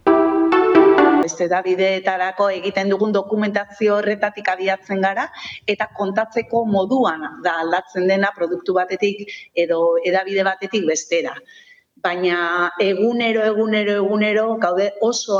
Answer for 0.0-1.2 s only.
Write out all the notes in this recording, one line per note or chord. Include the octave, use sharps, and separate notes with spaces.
E4 G4
F#4 A4
E4 G4
D4 F#4